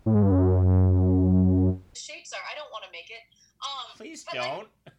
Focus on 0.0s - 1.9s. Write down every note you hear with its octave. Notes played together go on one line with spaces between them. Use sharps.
A2
G#2
G2
F#2